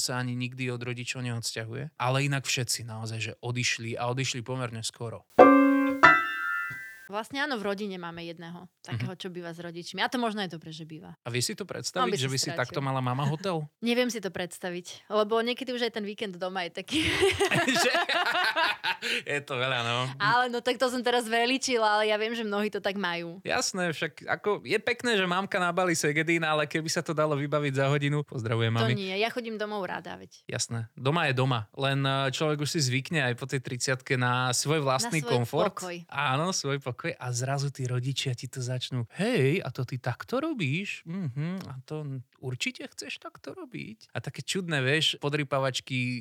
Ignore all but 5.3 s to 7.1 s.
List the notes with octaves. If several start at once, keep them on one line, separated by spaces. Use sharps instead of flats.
C#4 C5 D6
E6 F6 G6 A6 B6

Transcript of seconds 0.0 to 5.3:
sa ani nikdy od rodičov neodsťahuje. Ale inak všetci naozaj, že odišli a odišli pomerne skoro.